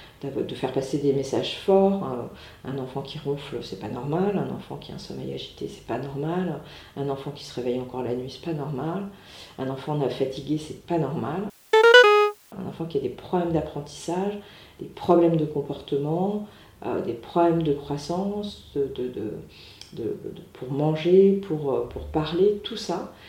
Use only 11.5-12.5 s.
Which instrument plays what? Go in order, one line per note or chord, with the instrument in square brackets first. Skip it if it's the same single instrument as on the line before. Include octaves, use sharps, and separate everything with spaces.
[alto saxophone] A4
A#4
B4
G#4